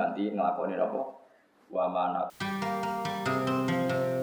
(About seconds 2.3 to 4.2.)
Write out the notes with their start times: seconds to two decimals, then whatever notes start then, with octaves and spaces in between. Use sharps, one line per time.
2.40 G3 G4
2.62 A#3
2.83 A#3
3.05 G3
3.25 C3 G#4
3.47 C4
3.68 F3
3.89 C3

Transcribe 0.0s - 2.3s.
nganti nglakoni apa? Wa mana